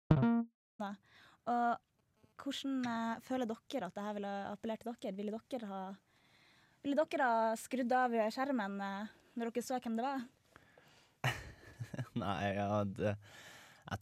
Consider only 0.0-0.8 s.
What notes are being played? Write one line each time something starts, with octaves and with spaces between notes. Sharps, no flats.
D#3
C3
A#3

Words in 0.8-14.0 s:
da. Og hvordan uh, føler dere at dette ville appellert til dere? Ville dere ha ville dere ha skrudd av skjermen eh, når dere så hvem det var? Nei, ja, det, jeg